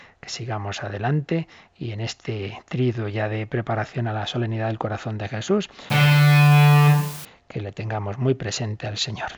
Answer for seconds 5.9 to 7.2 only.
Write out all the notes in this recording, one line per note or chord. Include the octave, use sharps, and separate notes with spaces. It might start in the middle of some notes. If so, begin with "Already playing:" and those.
D3